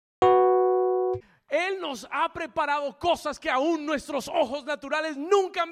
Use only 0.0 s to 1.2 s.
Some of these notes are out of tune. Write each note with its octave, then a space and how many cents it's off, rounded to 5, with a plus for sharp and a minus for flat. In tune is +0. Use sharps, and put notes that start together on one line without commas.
F#4 +0 B4 +0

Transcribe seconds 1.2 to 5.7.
Él nos ha preparado cosas que aún nuestros ojos naturales nunca han